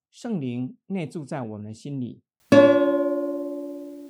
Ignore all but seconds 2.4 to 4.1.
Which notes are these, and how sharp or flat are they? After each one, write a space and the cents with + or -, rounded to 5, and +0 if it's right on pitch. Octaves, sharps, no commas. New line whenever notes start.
D4 -40 F4 +0 C#5 +10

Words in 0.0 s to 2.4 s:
圣灵内住在我们的心里，